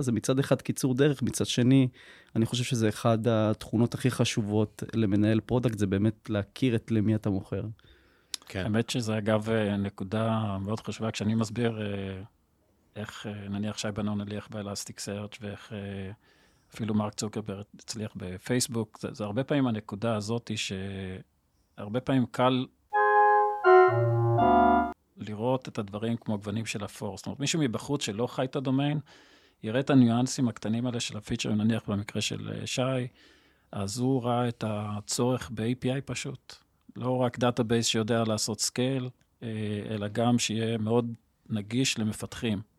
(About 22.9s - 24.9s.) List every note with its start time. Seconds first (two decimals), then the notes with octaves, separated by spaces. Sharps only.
22.94 G#4 C5 G#5
23.64 F#4 E5 F#5 C6 F6
23.89 A#2
24.38 D2 B3 D4 F5